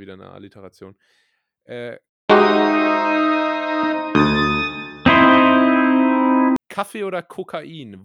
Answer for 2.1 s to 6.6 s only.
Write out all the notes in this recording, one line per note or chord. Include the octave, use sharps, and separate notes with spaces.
G#3 D#4 F#4 G4 C5 E5 A#5 D#6
D2 D#6 A6
C4 D#4 E4 C5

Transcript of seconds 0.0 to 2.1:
wieder eine Alliteration. Äh,